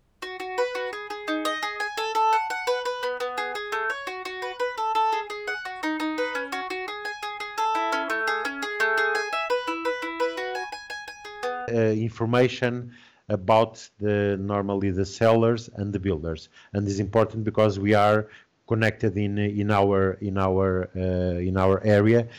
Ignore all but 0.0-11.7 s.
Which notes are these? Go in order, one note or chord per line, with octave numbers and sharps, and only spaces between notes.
F#4
F#4
B4
F#4
G#4
G#4
D#4
D#5
G#4
G#5
A4
A4
F#5
F#5
B4
B4
B3
B3
G#4
G#4
A3
C#5
F#4
F#4
B4
B4
A4
A4
G#4
G#4
F#5
F#4
D#4
D#4
B4
C#4
F#4
F#4
G#4
G#5
G#4
G#4
A4
E4
C#4
A3
G#4
C#4
G#4
A3
G#4
G#5
E5
B4
E4
B4
E4
B4
F#4
G#5
G#5
G#5
G#5
G#4
B3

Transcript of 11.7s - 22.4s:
information about the normally the sellers and the builders and it's important because we are connected in in our in our uh, in our area